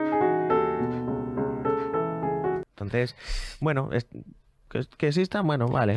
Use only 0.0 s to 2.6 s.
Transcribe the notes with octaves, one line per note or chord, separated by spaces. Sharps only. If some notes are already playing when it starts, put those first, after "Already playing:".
Already playing: C#3 D#4
G#4
E3 F#4
D#2 A4
B2
C#2
C#2
C#3 A4
E3 A4
C#2 G#4
F#4